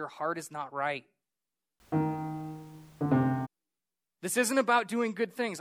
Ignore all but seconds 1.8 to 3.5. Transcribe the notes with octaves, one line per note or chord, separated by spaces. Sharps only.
D#3
D3
C3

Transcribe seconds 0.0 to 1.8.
Your heart is not right.